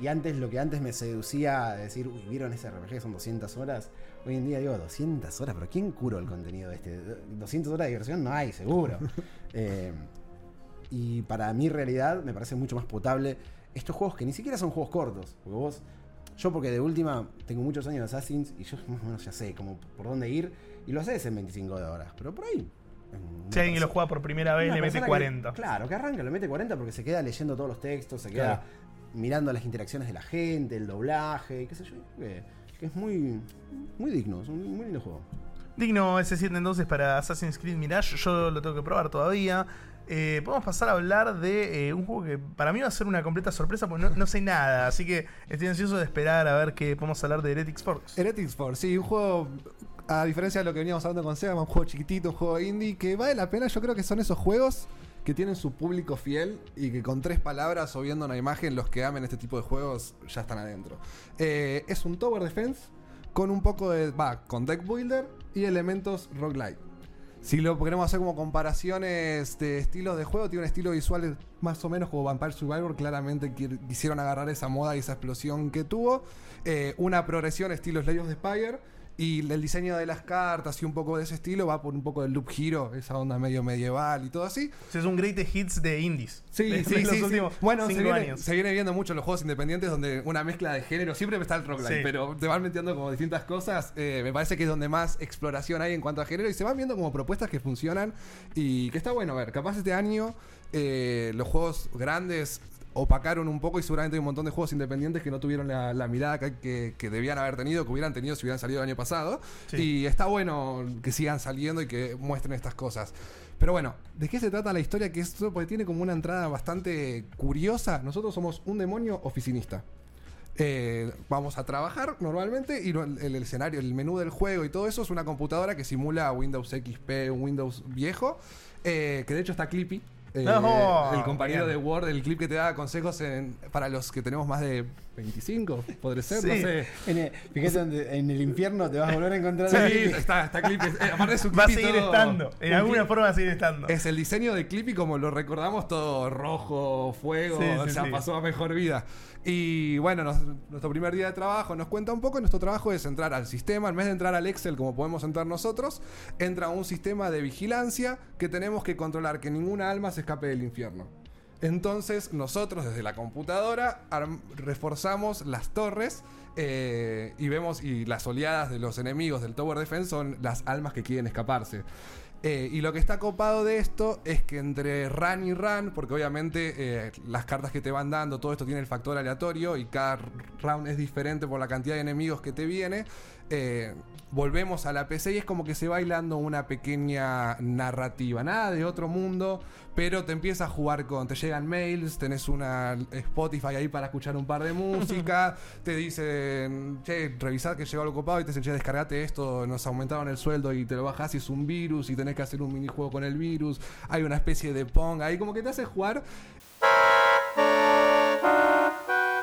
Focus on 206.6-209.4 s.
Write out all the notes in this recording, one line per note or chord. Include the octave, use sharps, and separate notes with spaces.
A#4 C5 C#5 E5 G#5 B5
A3 D4 C#5 D5 A#5
D4 D#4 F4 F#4
F#4 B4 G5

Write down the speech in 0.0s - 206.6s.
y antes lo que antes me seducía a decir, uy, ¿vieron ese RPG que son 200 horas? Hoy en día digo, 200 horas, pero ¿quién curó el contenido de este? 200 horas de diversión no hay, seguro. Eh, y para mi realidad me parece mucho más potable estos juegos que ni siquiera son juegos cortos, porque vos... Yo porque de última tengo muchos años de Assassins y yo más o menos ya sé como por dónde ir y lo haces en 25 horas, pero por ahí... Si alguien que lo juega por primera vez una le mete persona que- 40. claro, que arranca, le mete 40 porque se queda leyendo todos los textos, se queda Claro. mirando las interacciones de la gente, el doblaje, qué sé yo. Que, que es muy, muy digno, es un muy lindo juego. Digno S7 entonces para Assassin's Creed Mirage. Yo lo tengo que probar todavía. Eh, podemos pasar a hablar de eh, un juego que para mí va a ser una completa sorpresa porque no, no sé nada. Así que estoy ansioso de esperar a ver que podemos hablar de Heretics Force. Heretics Force, sí, un juego, a diferencia de lo que veníamos hablando con Sega, un juego chiquitito, un juego indie, que vale la pena. Yo creo que son esos juegos que tienen su público fiel y que con tres palabras o viendo una imagen, los que amen este tipo de juegos ya están adentro. Eh, es un Tower Defense con un poco de. va, con deck builder y elementos roguelite. Si lo queremos hacer como comparaciones de estilos de juego, tiene un estilo visual más o menos como Vampire Survivor. Claramente qui- quisieron agarrar esa moda y esa explosión que tuvo. Eh, una progresión estilo Slay of the Spire. Y el diseño de las cartas y un poco de ese estilo va por un poco del Loop Hero, esa onda medio medieval y todo así. Es un greatest hits de indies. Sí, de, sí, de los sí, sí. Bueno, se viene, años. se viene viendo mucho los juegos independientes donde una mezcla de género, siempre está el roguelike, Sí. pero te van metiendo como distintas cosas. eh, me parece que es donde más exploración hay en cuanto a género y se van viendo como propuestas que funcionan y que está bueno ver. Capaz este año eh, los juegos grandes opacaron un poco y seguramente hay un montón de juegos independientes que no tuvieron la, la mirada que, que- que debían haber tenido, que hubieran tenido si hubieran salido el año pasado. Sí. Y está bueno que sigan saliendo y que muestren estas cosas. Pero bueno, ¿de qué se trata la historia? Que esto porque tiene como una entrada bastante curiosa. Nosotros somos un demonio oficinista. Eh, vamos a trabajar normalmente y el, el escenario, el menú del juego y todo eso es una computadora que simula Windows XP, un Windows viejo, eh, que de hecho está Clippy. Eh, No, el compañero bien. de Word, el clip que te da consejos en- para los que tenemos más de 25, podría ser, no Sí. sé. En el, fíjate donde en el infierno te vas a volver a encontrar Sí, está, está Clippy. Eh, aparte es un Va a seguir todo- estando. En un alguna Clip- forma va a seguir estando. Es el diseño de Clippy como lo recordamos, todo rojo, fuego, Sí, o sea, sí. pasó a mejor vida. Y bueno, nos- nuestro primer día de trabajo nos cuenta un poco, y nuestro trabajo es entrar al sistema, en vez de entrar al Excel como podemos entrar nosotros, entra un sistema de vigilancia que tenemos que controlar que ninguna alma se escape del infierno. Entonces nosotros desde la computadora reforzamos las torres eh, y vemos y las oleadas de los enemigos del Tower Defense son las almas que quieren escaparse. Eh, y lo que está copado de esto es que entre run y run, porque obviamente eh, las cartas que te van dando, todo esto tiene el factor aleatorio y cada round es diferente por la cantidad de enemigos que te viene, eh, volvemos a la PC y es como que se va bailando una pequeña narrativa, nada de otro mundo, pero te empieza a jugar con, te llegan mails, tenés una Spotify ahí para escuchar un par de música, te dicen, che, revisad que llegó algo copado y te dicen, che, descargate esto, nos aumentaron el sueldo y te lo bajás y es un virus y tenés que hacer un minijuego con el virus, hay una especie de Pong ahí, como que te hace jugar